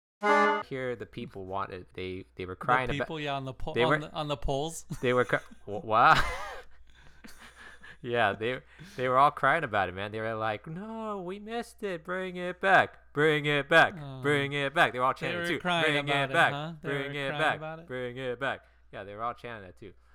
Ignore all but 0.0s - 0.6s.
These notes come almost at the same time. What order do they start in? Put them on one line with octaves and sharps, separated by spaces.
G#3 G#4 D4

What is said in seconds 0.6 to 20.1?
hear the people wanted. They they were crying The people, yeah, on the po- they on, were- the, on the polls. They were. Wow. Yeah, they they were all crying about it, man. They were like, "No, we missed it. Bring it back. Bring it back. Bring it back." They were all chanting were too. Bring it it, back. huh? Bring it back. it? Bring it back. Yeah, they were all chanting that too.